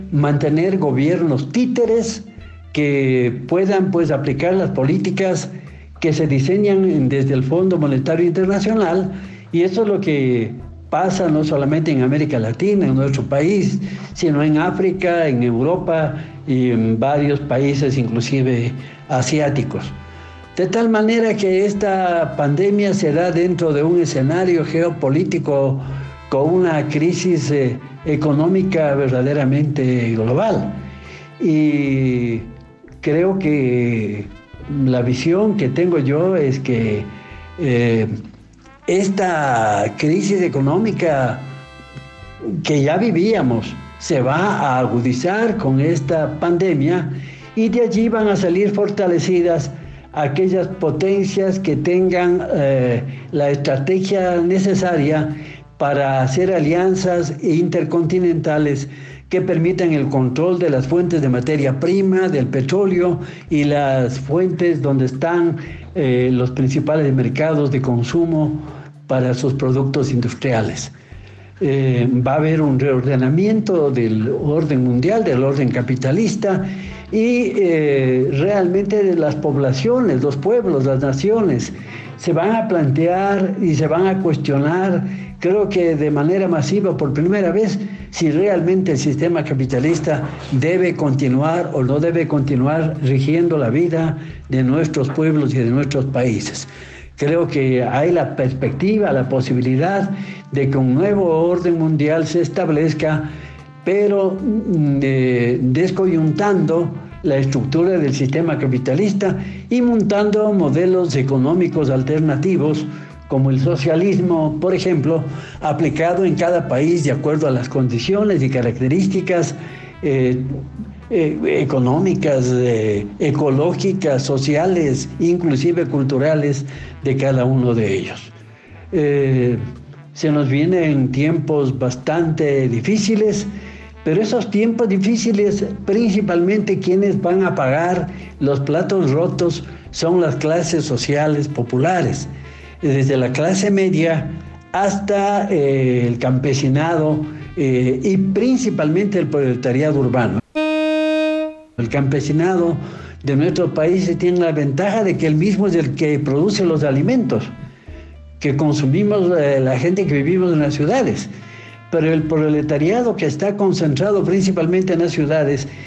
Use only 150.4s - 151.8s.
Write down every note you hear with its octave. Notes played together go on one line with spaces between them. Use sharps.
D#4